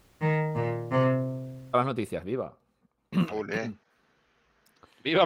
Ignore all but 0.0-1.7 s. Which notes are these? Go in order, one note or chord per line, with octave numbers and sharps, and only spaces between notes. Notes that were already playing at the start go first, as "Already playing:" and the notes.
D#3
A#2
C3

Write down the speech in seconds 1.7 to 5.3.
a las noticias, viva. ¡Viva